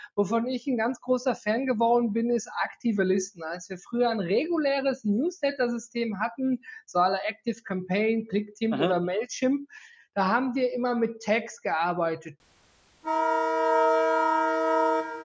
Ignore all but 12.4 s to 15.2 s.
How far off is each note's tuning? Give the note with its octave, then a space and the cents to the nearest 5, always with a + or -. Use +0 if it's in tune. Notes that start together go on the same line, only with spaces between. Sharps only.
E4 -40 A#4 +0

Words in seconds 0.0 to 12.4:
Wovon ich ein ganz großer Fan geworden bin, ist aktive Listen. Als wir früher ein reguläres Newsletter-System hatten, so alle Active Campaign, ClickTeam oder Mailchimp, da haben wir immer mit Tags gearbeitet.